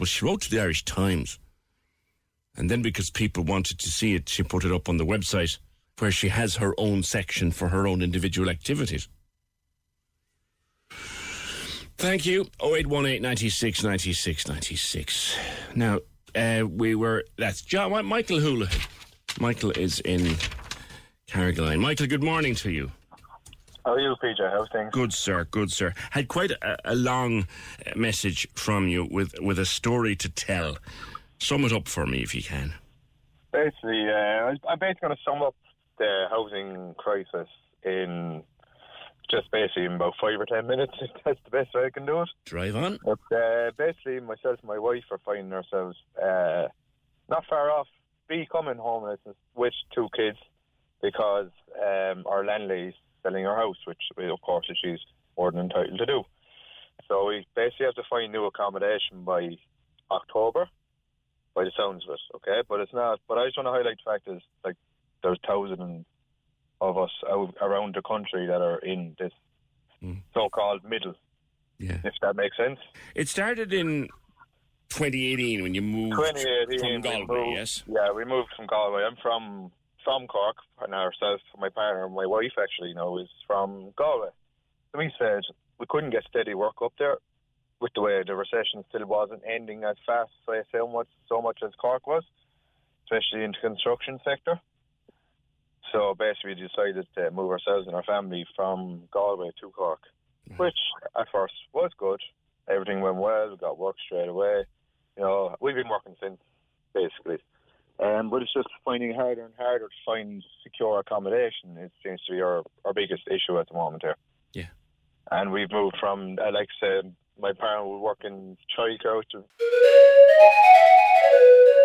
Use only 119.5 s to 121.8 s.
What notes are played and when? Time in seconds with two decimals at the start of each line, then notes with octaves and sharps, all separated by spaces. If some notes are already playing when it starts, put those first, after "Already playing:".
119.60 A#4
119.71 B4
119.83 C#5
120.28 D#5
120.39 G#5
120.51 G#5
120.63 F#5
120.74 E5
120.85 F#5
120.97 G#5
121.05 F#5
121.14 E5
121.23 C#5
121.31 B4
121.66 C#5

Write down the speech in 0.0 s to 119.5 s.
Well, she wrote to the Irish Times. And then because people wanted to see it, she put it up on the website where she has her own section for her own individual activities. Thank you. 0818 96 96 96. Now, uh, we were, that's John, Michael Houlihan. Michael is in Carrigaline. Michael, good morning to you. How are you, PJ? How's things? Good, sir. Good, sir. Had quite a, a long uh, message from you with, with a story to tell. Sum it up for me if you can. Basically, uh, I'm basically going to sum up the housing crisis in just basically in about five or ten minutes. That's the best way I can do it. Drive on. But uh, basically, myself and my wife are finding ourselves uh, not far off becoming homeless with two kids because um, our landlady's selling her house, which of course she's more than entitled to do. So we basically have to find new accommodation by October, by the sounds of it. Okay, but it's not. But I just want to highlight the fact is like there's thousands of us out around the country that are in this Mm. so-called middle. Yeah. If that makes sense. It started in 2018 when you moved 2018. from Galway, moved- yes? Yeah, we moved from Galway. I'm from from Cork, and ourselves, my partner, my wife actually, you know, is from Galway. So we said we couldn't get steady work up there with the way the recession still wasn't ending as fast, so I say so much so much as Cork was, especially in the construction sector. So basically, we decided to move ourselves and our family from Galway to Cork, mm-hmm. which at first was good. Everything went well. We got work straight away. You know, we've been working since, basically. Um, but it's just finding harder and harder to find secure accommodation. It seems to be our, our biggest issue at the moment here. Yeah. And we've moved from, uh, like I said, my parent would work in childcare, which